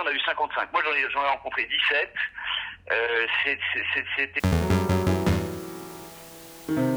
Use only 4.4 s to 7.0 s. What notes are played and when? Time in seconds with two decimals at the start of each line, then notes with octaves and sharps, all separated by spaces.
4.44 F#2
4.52 E2 A3
4.61 F#3
4.70 F#2 G3
4.89 F#2 F#3
5.07 F#2 E3
5.27 E2 G2
6.68 D#3
6.77 C3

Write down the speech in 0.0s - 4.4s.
en a eu 55. Moi, j'en ai, ai rencontré 17. Euh, c'était